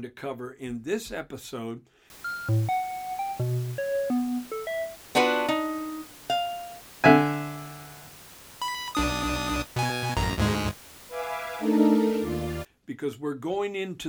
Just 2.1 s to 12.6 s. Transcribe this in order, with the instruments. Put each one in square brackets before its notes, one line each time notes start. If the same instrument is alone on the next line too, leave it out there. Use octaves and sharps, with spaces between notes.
[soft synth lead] F6
A2
F#5
G5
B2
C#5
B3
A4
E5
[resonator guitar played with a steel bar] B3 D4 F4 F#4 B4
D#4
F5
[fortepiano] D3 E5 G#5
[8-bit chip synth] B5
B1 D4 D#6
B2 G#5
A1 F#2 A#5
D2 G#2 G#3
[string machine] B4 E5 F5 G#5 D6
A3 D4 D#4 A4 A#4
D#2 F4 D5